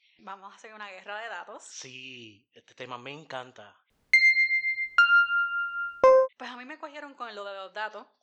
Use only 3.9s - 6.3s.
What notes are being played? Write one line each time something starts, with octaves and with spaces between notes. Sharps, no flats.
C7
F6
C5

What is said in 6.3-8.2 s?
Pues a mí me cogieron con lo de los datos,